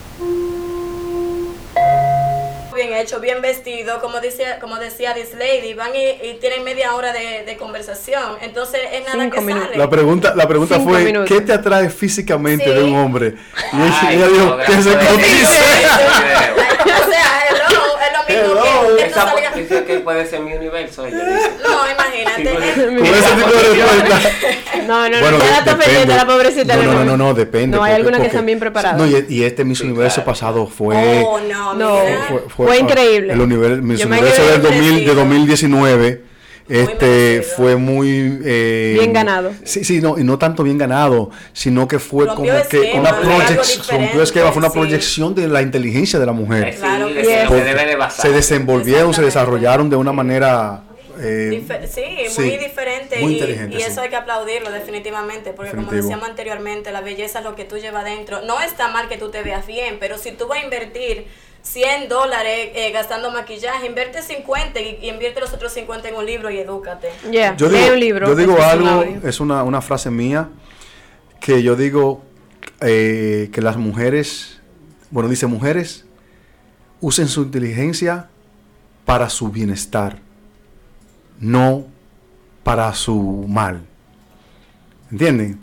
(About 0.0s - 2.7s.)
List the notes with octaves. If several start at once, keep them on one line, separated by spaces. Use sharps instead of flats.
F4
C#3 F5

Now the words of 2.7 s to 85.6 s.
bien hecho, bien vestido, como decía, como decía this lady, van y, y tienen media hora de, de conversación, entonces es nada Cinco que minutos. sale. La pregunta, la pregunta Cinco fue, minutos. ¿qué te atrae físicamente Sí. de un hombre? Y Ay, ella dijo, no, que se cotice. o sea, hello, es lo mismo Hello. que, Esa dice puede ser mi universo. ella dice. No, imagínate. Sí, es- Con ese tipo de respuesta. No, no, Bueno, no, ya la está depende. pendiente la pobrecita. No, no, no, no, no, depende. No, hay porque- algunas que porque- están bien preparadas. No, y, y este Miss Sí, Universo claro. pasado fue... oh, no, No. mira. Fue increíble. El universo, Miss Yo me Universo quedé del 2000, de merecido. 2019 este fue muy eh, Bien ganado. Sí, sí, no, y no tanto bien ganado, sino que fue Rompió como que una proyección, esquema, fue una sí. proyección de la inteligencia de la mujer. Sí, Claro que sí. se Porque debe de basar. se desenvolvieron, se desarrollaron de una manera eh, sí, sí, muy diferente muy y, sí. eso hay que aplaudirlo definitivamente, porque como decíamos anteriormente, la belleza es lo que tú llevas dentro. No está mal que tú te veas bien, pero si tú vas a invertir 100 dólares eh, gastando maquillaje, invierte 50 y, y invierte los otros 50 en un libro y edúcate. Yeah, Yo digo, un libro. yo digo algo, es una, una frase mía, que yo digo eh, que las mujeres, bueno, dice mujeres, usen su inteligencia para su bienestar, no para su mal. ¿Entienden?